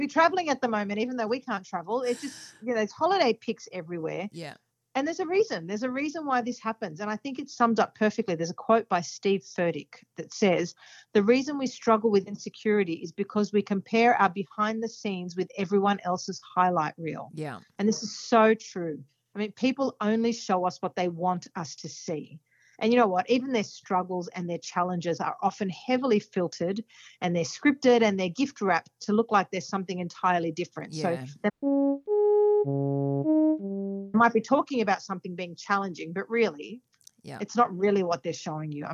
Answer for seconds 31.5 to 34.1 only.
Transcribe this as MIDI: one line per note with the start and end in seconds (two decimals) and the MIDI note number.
31.63 31.92 61
32.08 32.61 68
32.65 33.19 49
33.25 33.52 63
33.60 34.10 55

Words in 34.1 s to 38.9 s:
might be talking about something being challenging, but really, yeah. it's not really what they're showing you. I